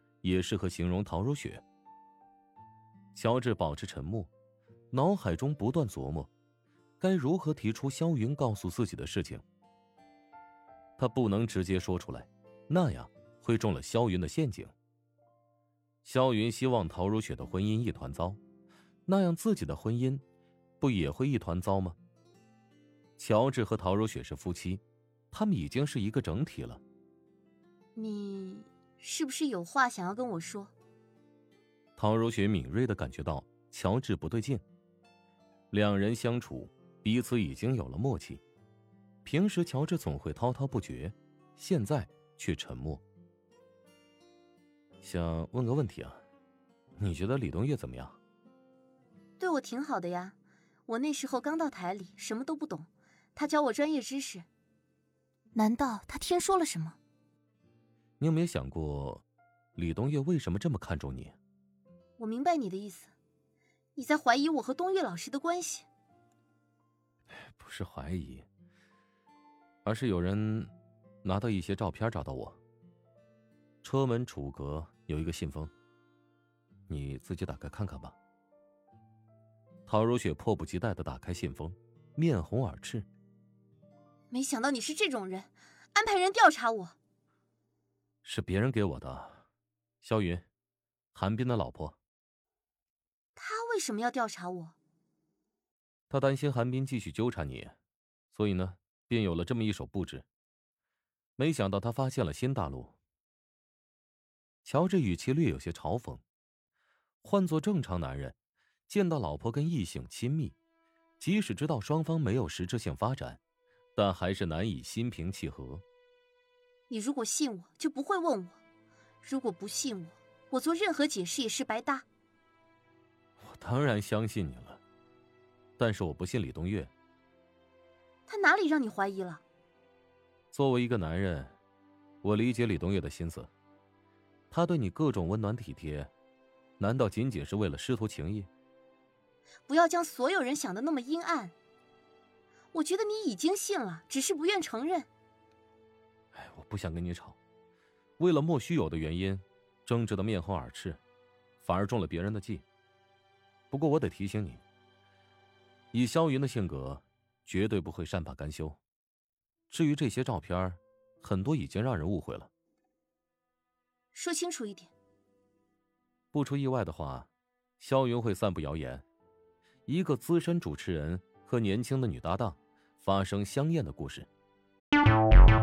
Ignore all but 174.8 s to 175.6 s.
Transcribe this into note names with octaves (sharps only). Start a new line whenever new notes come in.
D4
A2
F#1
A2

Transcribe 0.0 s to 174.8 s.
也适合形容陶如雪。乔治保持沉默，脑海中不断琢磨，该如何提出萧云告诉自己的事情。他不能直接说出来，那样会中了萧云的陷阱。萧云希望陶如雪的婚姻一团糟，那样自己的婚姻不也会一团糟吗？乔治和陶如雪是夫妻，他们已经是一个整体了。你是不是有话想要跟我说？陶如雪敏锐的感觉到乔治不对劲，两人相处彼此已经有了默契。平时乔治总会滔滔不绝，现在却沉默。想问个问题啊，你觉得李东月怎么样？对我挺好的呀，我那时候刚到台里，什么都不懂，他教我专业知识。难道他听说了什么？你有没有想过，李东月为什么这么看重你？我明白你的意思，你在怀疑我和东岳老师的关系。不是怀疑，而是有人拿到一些照片找到我。车门楚阁有一个信封，你自己打开看看吧。陶如雪迫不及待的打开信封，面红耳赤。没想到你是这种人，安排人调查我。是别人给我的，萧云，韩冰的老婆。他为什么要调查我？他担心韩冰继续纠缠你，所以呢，便有了这么一手布置。没想到他发现了新大陆。乔治语气略有些嘲讽。换做正常男人，见到老婆跟异性亲密，即使知道双方没有实质性发展，但还是难以心平气和。你如果信我，就不会问我；如果不信我，我做任何解释也是白搭。我当然相信你了，但是我不信李东岳。他哪里让你怀疑了？作为一个男人，我理解李东岳的心思。他对你各种温暖体贴，难道仅仅是为了师徒情谊？不要将所有人想的那么阴暗。我觉得你已经信了，只是不愿承认。哎，我不想跟你吵，为了莫须有的原因，争执的面红耳赤，反而中了别人的计。不过我得提醒你，以萧云的性格，绝对不会善罢甘休。至于这些照片，很多已经让人误会了。说清楚一点。不出意外的话，萧云会散布谣言，一个资深主持人和年轻的女搭档发生香艳的故事。